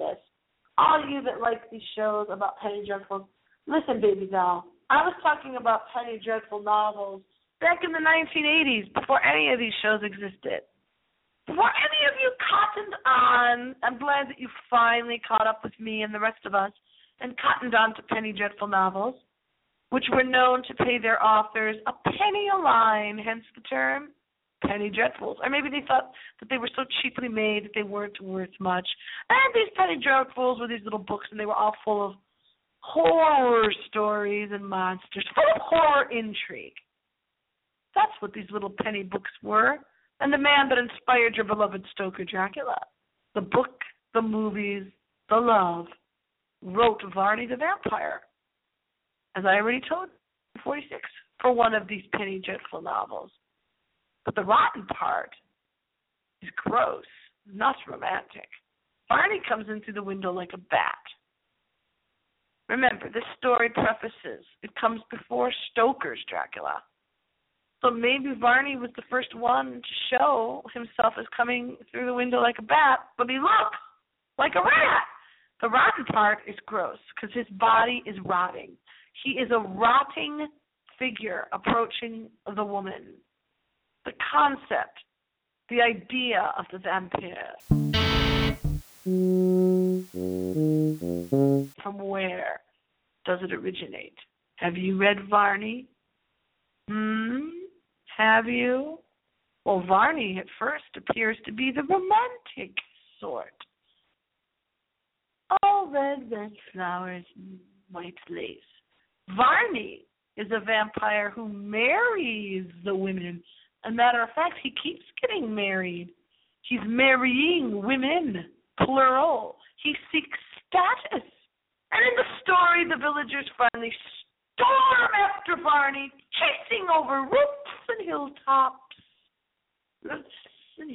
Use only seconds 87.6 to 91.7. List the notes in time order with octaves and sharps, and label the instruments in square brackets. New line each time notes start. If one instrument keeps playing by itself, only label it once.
[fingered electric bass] D3 A3 D4
[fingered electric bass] F2 [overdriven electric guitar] C#3 A3
[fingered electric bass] D1 A1
D#1 D3
[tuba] F#3
F#2
D#3
F2
C#3